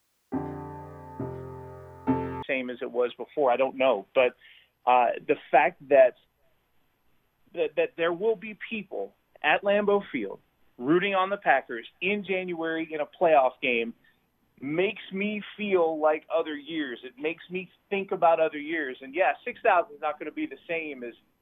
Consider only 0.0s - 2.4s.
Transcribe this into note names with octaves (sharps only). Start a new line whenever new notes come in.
F2 D3 G4
F2 C3
F2 C3 A4